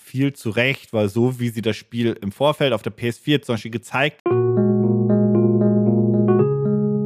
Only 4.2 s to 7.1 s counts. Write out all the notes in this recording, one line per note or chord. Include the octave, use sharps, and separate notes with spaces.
F4
A#2 F#4
G#3
A#2
G#3
A#2 F4
G#3
A#2
G#3
F#4
C#3 G#4
G#3